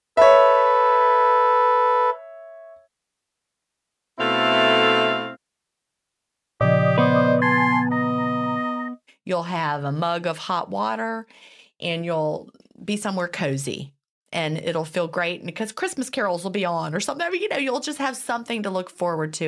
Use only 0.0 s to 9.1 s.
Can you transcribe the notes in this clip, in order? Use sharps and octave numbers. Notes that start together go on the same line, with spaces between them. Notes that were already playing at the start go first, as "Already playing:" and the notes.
A4 B4 C#5 E5
B2 A3 C4 E4 A4 F5
A#2 C#3 F3 G4 D5 D#5
B3 B4 C5
G#5 A5 C6
D#5 A#5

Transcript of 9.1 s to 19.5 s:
you'll have a mug of hot water and you'll be somewhere cozy and it'll feel great because Christmas carols will be on or something. I mean, you know, you'll just have something to look forward to.